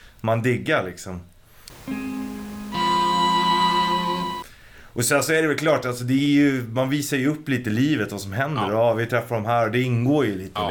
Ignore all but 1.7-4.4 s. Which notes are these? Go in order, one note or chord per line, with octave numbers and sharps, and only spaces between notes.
G#3 C4
F3 B5